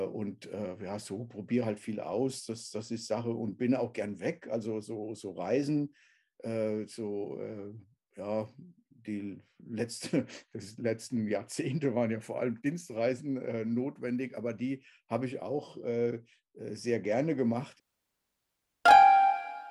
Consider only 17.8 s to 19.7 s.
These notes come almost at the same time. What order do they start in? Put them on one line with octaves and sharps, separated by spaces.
F5 G#5 G5